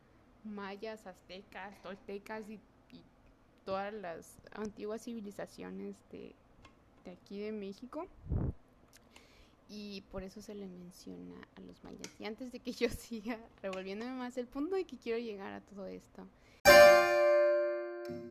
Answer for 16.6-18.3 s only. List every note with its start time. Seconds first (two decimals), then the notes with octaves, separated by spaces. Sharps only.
16.65 F4 D5 G5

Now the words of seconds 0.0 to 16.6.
mayas, aztecas, toltecas y, todas las antiguas civilizaciones de, de aquí de México y por eso se le menciona a los mayas. Y antes de que yo siga revolviéndome más, el punto de que quiero llegar a todo esto